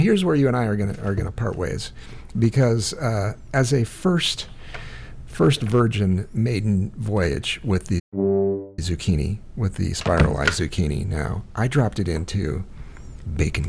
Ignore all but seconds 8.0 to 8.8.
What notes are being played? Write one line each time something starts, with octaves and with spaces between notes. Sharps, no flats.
G2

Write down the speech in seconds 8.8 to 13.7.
zucchini, with the spiralized zucchini. Now I dropped it into bacon